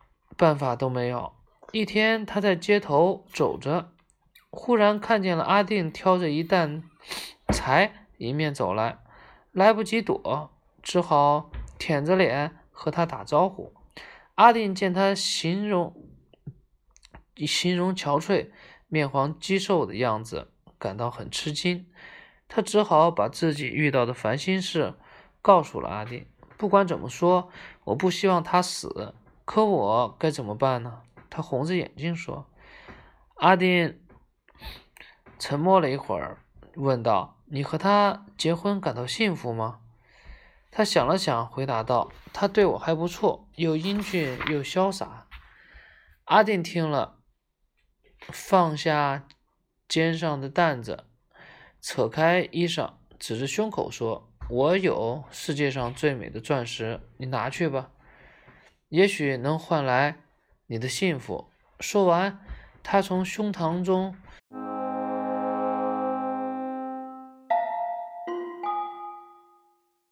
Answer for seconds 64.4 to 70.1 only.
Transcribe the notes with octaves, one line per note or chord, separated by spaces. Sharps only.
G#2 C4
E5 F5 A5 A#5
F4 C6
G#5 D#6